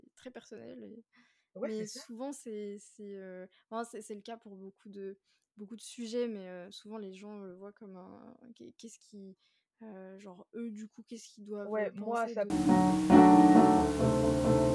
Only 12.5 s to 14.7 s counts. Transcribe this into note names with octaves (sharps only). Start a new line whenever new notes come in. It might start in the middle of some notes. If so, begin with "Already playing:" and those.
Already playing: D#2 D3 F#3
D3 F#3
D#3
F#3 A3 D4 F#4
D#3
F#3 A3 D4 F#4
D2
C3 D#3 A3 C4
D2
C3 D#3 A3 C4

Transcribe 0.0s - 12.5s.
très personnel. et- ouais mais souvent, c'est euh, enfin, c'est- le cas pour beaucoup de, beaucoup de sujets, mais souvent les gens le voient comme un. qu'est- Qu'est-ce qui. euh, genre, eux, du coup, qu'est-ce qu'ils doivent ouais euh, moi à penser sa de